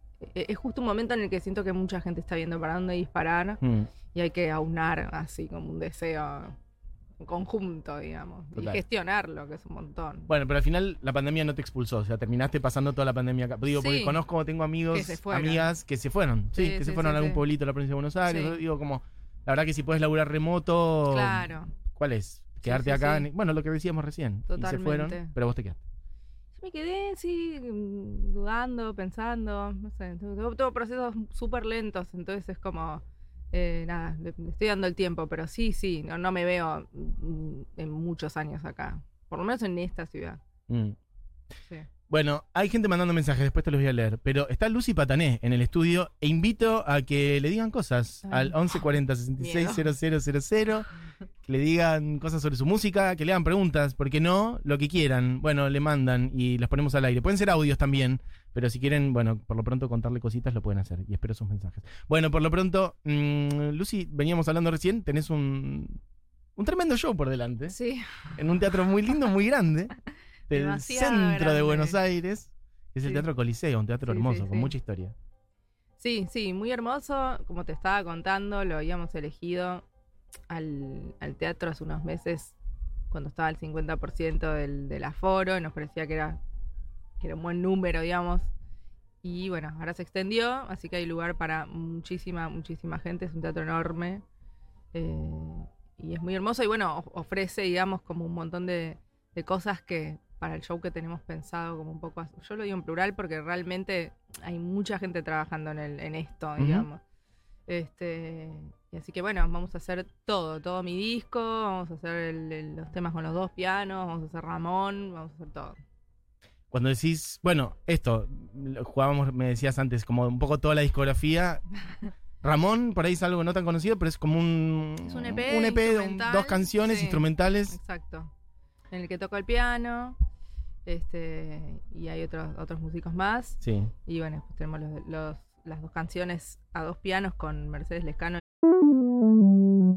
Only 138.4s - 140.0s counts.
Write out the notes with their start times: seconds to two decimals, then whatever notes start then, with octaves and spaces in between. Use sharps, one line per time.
138.63 E4
138.72 F#4
138.82 D4
138.92 C4
139.01 B3
139.22 A3
139.41 G3
139.80 F#3